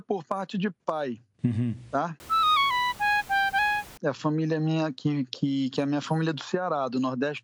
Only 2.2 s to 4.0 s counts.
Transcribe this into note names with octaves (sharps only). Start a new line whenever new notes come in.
E6
D#6
C#6
B5
G#5
G5
G5
G#5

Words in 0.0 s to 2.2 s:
por parte de pai. Uhum. Tá?